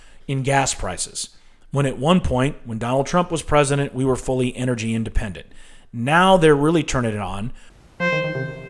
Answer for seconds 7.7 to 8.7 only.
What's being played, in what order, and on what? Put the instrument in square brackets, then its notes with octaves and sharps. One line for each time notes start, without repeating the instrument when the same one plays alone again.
[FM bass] F3 [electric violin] C5
[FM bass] D#3
D#3
C3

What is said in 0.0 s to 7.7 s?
in gas prices. when at one point, when Donald Trump was president, we were fully energy independent. Now they're really turning it on.